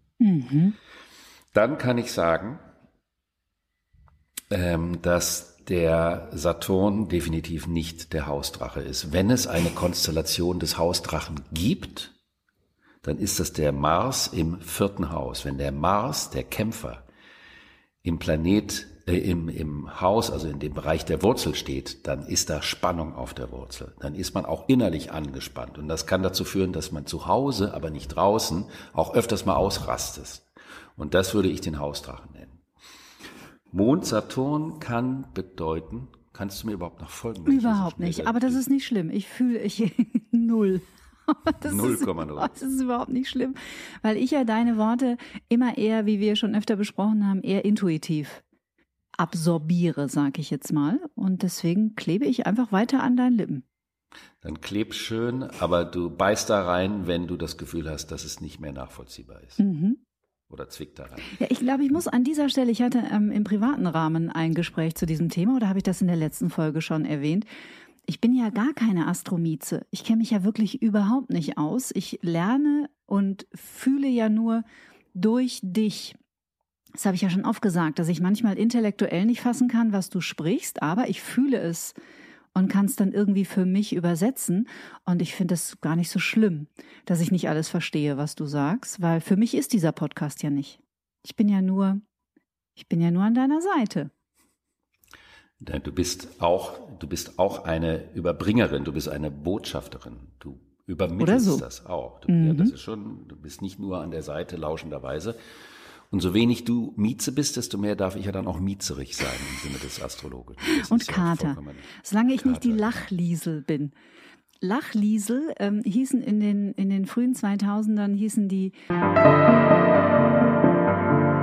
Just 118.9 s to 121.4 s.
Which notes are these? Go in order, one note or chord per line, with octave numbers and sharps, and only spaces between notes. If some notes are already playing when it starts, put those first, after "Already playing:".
Already playing: F3
G2
E5
D3 D#5
A#3 E5
F3 D#5
G2 D5
D3
A#3
F3
G2
D3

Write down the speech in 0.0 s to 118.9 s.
Mhm. Dann kann ich sagen, ähm, dass der Saturn definitiv nicht der Hausdrache ist. Wenn es eine Konstellation des Hausdrachen gibt, dann ist das der Mars im vierten Haus. Wenn der Mars, der Kämpfer, im Planet, äh, im, im Haus, also in dem Bereich der Wurzel steht, dann ist da Spannung auf der Wurzel. Dann ist man auch innerlich angespannt. Und das kann dazu führen, dass man zu Hause, aber nicht draußen, auch öfters mal ausrastet. Und das würde ich den Hausdrachen nennen. Mond Saturn kann bedeuten, kannst du mir überhaupt noch folgen? Überhaupt nicht, aber das ist nicht schlimm. Ich fühle ich null. 0,0. Das ist überhaupt nicht schlimm, weil ich ja deine Worte immer eher, wie wir schon öfter besprochen haben, eher intuitiv absorbiere, sage ich jetzt mal. Und deswegen klebe ich einfach weiter an deinen Lippen. Dann kleb schön, aber du beißt da rein, wenn du das Gefühl hast, dass es nicht mehr nachvollziehbar ist. Mhm. Oder zwickt da rein. Ja, ich glaube, ich muss an dieser Stelle, ich hatte ähm, im privaten Rahmen ein Gespräch zu diesem Thema oder habe ich das in der letzten Folge schon erwähnt? Ich bin ja gar keine Astromize. Ich kenne mich ja wirklich überhaupt nicht aus. Ich lerne und fühle ja nur durch dich. Das habe ich ja schon oft gesagt, dass ich manchmal intellektuell nicht fassen kann, was du sprichst, aber ich fühle es und kann es dann irgendwie für mich übersetzen. Und ich finde es gar nicht so schlimm, dass ich nicht alles verstehe, was du sagst, weil für mich ist dieser Podcast ja nicht. Ich bin ja nur, ich bin ja nur an deiner Seite. Du bist auch, du bist auch eine Überbringerin, du bist eine Botschafterin. Du übermittelst so. das auch. Du, mhm. ja, das ist schon, du bist nicht nur an der Seite lauschenderweise. Und so wenig du Mieze bist, desto mehr darf ich ja dann auch miezerig sein im Sinne des Astrologen. Und Kater. Solange ich Kater. nicht die Lachliesel bin. Lachliesel ähm, hießen in den, in den frühen 2000ern hießen die